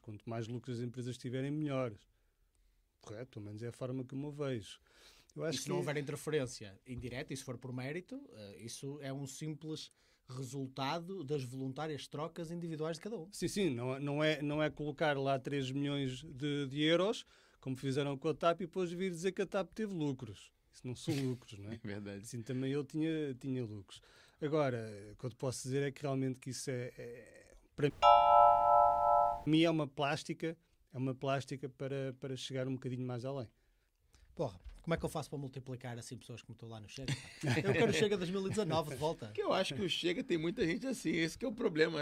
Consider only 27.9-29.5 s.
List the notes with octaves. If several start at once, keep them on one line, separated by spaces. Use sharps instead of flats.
D5 F5 G#5 A5 B5 E6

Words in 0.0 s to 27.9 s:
Quanto mais lucros as empresas tiverem, melhores. Correto? Pelo menos é a forma como eu vejo. Eu acho e se que... não houver interferência indireta, e se for por mérito, eh, isso é um simples resultado das voluntárias trocas individuais de cada um. Sim, sim, não, não, é, não é colocar lá 3 milhões de, de euros, como fizeram com a TAP, e depois vir dizer que a TAP teve lucros. Isso não são lucros, não é? é verdade. Sim, também eu tinha, tinha lucros. Agora, o que eu te posso dizer é que realmente que isso é, é para